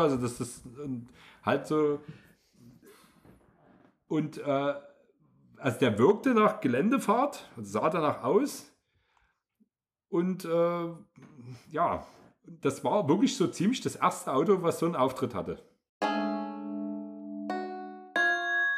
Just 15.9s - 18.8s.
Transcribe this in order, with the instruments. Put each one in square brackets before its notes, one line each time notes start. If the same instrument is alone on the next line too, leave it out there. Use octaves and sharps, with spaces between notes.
[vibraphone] G#3 D4 E5 [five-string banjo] A3 C#4 G#4
[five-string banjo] F#4
[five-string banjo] F4 [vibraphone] C#6 [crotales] G#6